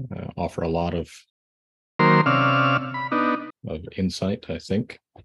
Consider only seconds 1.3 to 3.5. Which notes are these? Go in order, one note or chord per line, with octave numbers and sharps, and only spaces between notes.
D#3 F#3 A#3 A#4 C5 C6
C3 C#4 D5 F5 E6 F6
B5
B3 D4 D#4